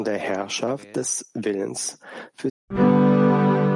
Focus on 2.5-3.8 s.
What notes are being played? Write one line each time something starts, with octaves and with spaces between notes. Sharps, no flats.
D3 G3 B3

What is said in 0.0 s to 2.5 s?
der Herrschaft des Willens für